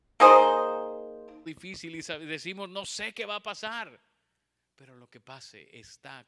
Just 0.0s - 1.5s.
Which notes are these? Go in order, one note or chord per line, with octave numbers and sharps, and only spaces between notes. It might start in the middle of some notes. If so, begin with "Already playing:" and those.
A#3 D#4 G#4 C5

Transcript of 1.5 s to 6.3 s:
difícil y decimos, no sé qué va a pasar, pero lo que pase está